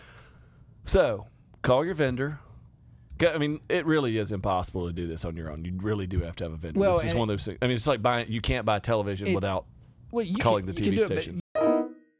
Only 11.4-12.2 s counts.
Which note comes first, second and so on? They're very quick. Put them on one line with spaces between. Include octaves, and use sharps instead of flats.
D#5 A#4 E4 D#4 B3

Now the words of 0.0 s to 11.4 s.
So call your vendor. I mean, it really is impossible to do this on your own. You really do have to have a vendor. Well, this is one of those things. I mean, it's like buying. You can't buy television It- without. Well, you Calling can, the you can TV do it, but station.